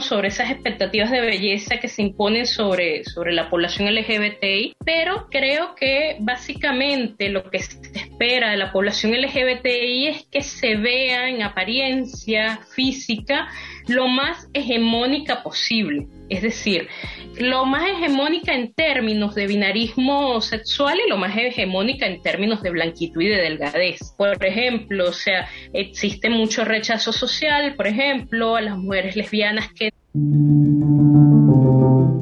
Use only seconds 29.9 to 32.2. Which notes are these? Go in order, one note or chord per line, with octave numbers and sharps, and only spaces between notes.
D3
D3
D3
D3
D3
D3
D3
A3
C3
C3
C3
E3